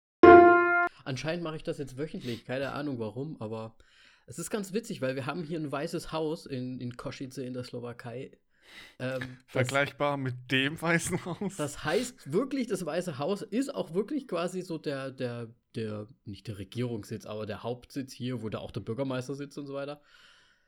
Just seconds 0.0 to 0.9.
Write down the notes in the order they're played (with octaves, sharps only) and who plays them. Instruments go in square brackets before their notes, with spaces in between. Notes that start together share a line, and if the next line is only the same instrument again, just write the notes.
[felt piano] F4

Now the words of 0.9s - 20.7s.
anscheinend mache ich das jetzt wöchentlich. Keine Ahnung warum, aber es ist ganz witzig, weil wir haben hier ein weißes Haus in, in Kosice in der Slowakei. Ähm, das, Vergleichbar mit dem Weißen Haus. das heißt wirklich, das Weiße Haus ist auch wirklich quasi so der, der, der, nicht der Regierungssitz, aber der Hauptsitz hier, wo da auch der Bürgermeister sitzt und so weiter.